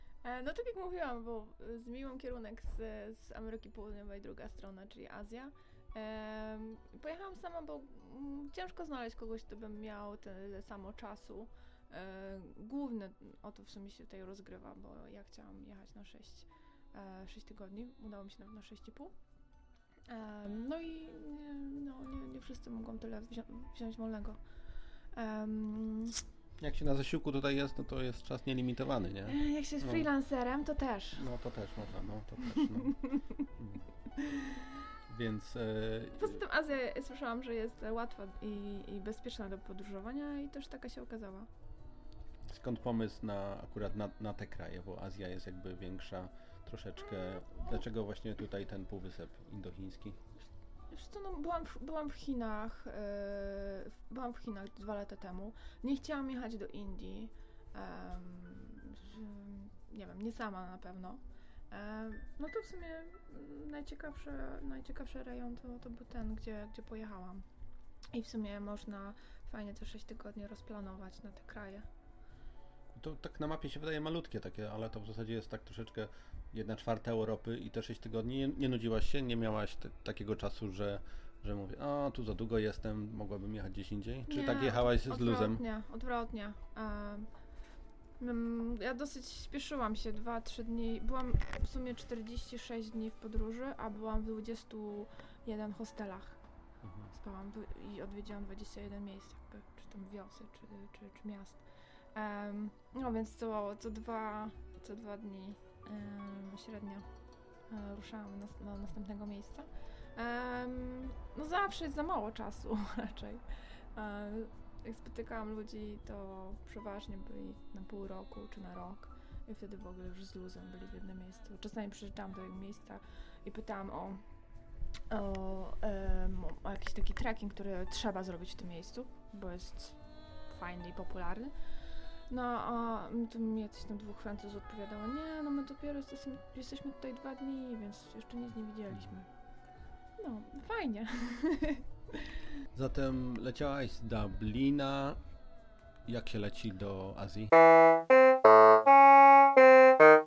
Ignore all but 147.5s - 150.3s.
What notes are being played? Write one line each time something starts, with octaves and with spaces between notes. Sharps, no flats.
E3
C4
A2
C#4
C4
D#3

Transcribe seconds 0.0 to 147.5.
E, No tak jak mówiłam, bo zmieniłam kierunek z, z Ameryki Południowej, druga strona, czyli Azja. Pojechałam sama, bo mm, ciężko znaleźć kogoś, kto by miał tyle samo czasu. E, główne o to w sumie się tutaj rozgrywa, bo ja chciałam jechać na 6, e, 6 tygodni, udało mi się nawet na 6,5. Em, no i nie, no, nie, nie wszyscy mogą tyle wzią wziąć wolnego. Em, Jak się na zasiłku tutaj jest, no to jest czas nielimitowany, nie? e, jak się jest No. freelancerem, to też. No to też można, no to też, no. Więc e, Poza tym Azja, ja słyszałam, że jest łatwa i, i bezpieczna do podróżowania i też taka się okazała. Skąd pomysł na akurat na, na te kraje, bo Azja jest jakby większa troszeczkę. Dlaczego właśnie tutaj ten półwysep indochiński? Co, no, byłam, w, byłam w Chinach, w- byłam w Chinach dwa lata temu. Nie chciałam jechać do Indii. nie wiem, nie sama na pewno. No to w sumie najciekawszy, najciekawszy rejon to, to był ten, gdzie, gdzie pojechałam. I w sumie można fajnie te 6 tygodni rozplanować na te kraje. To tak na mapie się wydaje malutkie takie, ale to w zasadzie jest tak troszeczkę jedna czwarta Europy i te 6 tygodni. Nie, nie nudziłaś się? Nie miałaś te, takiego czasu, że, że mówię, a tu za długo jestem, mogłabym jechać gdzieś indziej? Czy Nie, tak jechałaś z luzem? Odwrotnie, odwrotnie. Mm, ja dosyć spieszyłam się, 2-3 dni. Byłam w sumie 46 dni w podróży, a byłam w 21 hostelach. Mhm. Spałam i odwiedziłam 21 miejsc, jakby, czy tam wiosek, czy, czy, czy miast. Em, no więc co, co, dwa, co dwa dni em, średnio e, ruszałam na, na następnego miejsca. No zawsze jest za mało czasu raczej. E, jak spotykałam ludzi, to przeważnie byli na pół roku czy na rok. I wtedy w ogóle już z luzem byli w jednym miejscu. Czasami przyjeżdżałam do jego miejsca i pytałam o, o, em, o jakiś taki trekking, który trzeba zrobić w tym miejscu, bo jest fajny i popularny. No, a tu mi jacyś tam dwóch Francuzów odpowiadało, nie, no my dopiero jesteśmy, jesteśmy tutaj dwa dni, więc jeszcze nic nie widzieliśmy. No, fajnie. Zatem leciałaś z Dublina. Jak się leci do Azji?